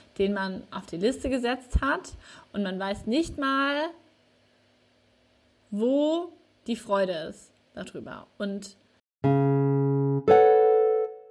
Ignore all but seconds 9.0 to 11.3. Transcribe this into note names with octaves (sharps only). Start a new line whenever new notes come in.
C#3
A4 B4 C#5 F#5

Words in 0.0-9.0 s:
den man auf die Liste gesetzt hat und man weiß nicht mal, wo die Freude ist darüber. Und